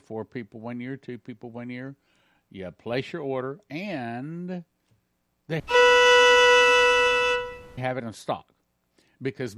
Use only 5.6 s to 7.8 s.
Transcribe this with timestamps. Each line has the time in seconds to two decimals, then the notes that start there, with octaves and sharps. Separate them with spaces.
5.71 B4 E6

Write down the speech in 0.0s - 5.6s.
four people one year, two people one year you place your order, and they